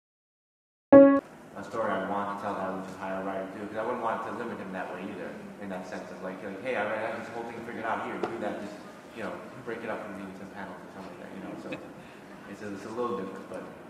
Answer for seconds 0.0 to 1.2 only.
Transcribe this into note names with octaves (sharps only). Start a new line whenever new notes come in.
C#4